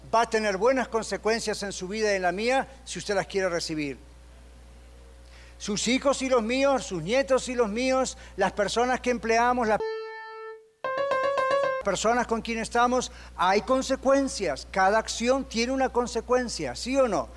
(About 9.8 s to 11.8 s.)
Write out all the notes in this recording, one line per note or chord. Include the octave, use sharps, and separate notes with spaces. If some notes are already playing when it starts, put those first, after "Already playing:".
Already playing: A4
C5
C#5
C5
C#5
C5
C#5
C5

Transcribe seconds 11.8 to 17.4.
personas con quienes estamos, hay consecuencias. Cada acción tiene una consecuencia, ¿sí o no?